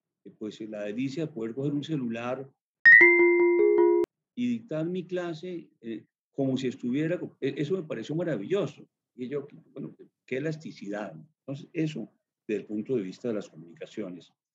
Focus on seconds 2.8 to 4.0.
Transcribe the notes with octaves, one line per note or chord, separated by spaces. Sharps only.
A#6
B6
F4 C7
F4
F4
G#4
F4